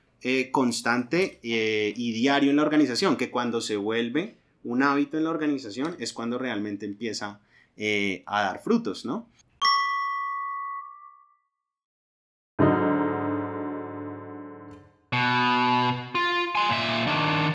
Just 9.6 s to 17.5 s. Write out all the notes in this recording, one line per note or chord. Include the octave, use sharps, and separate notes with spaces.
C#6 D6 B6
G#2 D3 F#3 D#4
B2
F4
G#5 C6
A#2 E5
D#3 D4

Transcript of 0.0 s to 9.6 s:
eh, constante eh, y diario en la organización, que cuando se vuelve un hábito en la organización es cuando realmente empieza a dar frutos, ¿no?